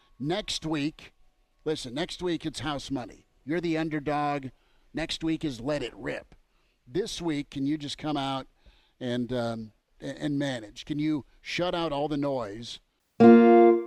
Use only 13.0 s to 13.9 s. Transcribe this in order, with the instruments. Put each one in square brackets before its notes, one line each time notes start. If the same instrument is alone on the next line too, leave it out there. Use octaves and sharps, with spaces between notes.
[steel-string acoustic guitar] A#3 F4